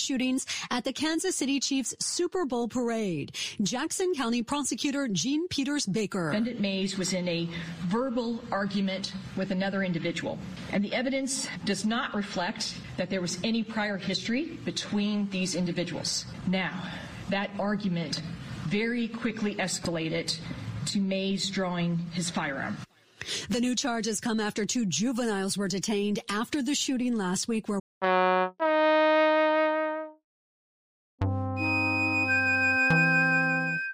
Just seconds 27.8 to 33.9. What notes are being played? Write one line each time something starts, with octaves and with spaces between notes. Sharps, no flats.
F#3
D#4
G2 C4
D#4 D#7
G6
E3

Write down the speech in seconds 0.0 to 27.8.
shootings at the Kansas City Chiefs Super Bowl parade. Jackson County prosecutor Jean Peters Baker. Defendant Mays was in a verbal argument with another individual, and the evidence does not reflect that there was any prior history between these individuals. Now, that argument very quickly escalated to Mays drawing his firearm. The new charges come after two juveniles were detained after the shooting last week where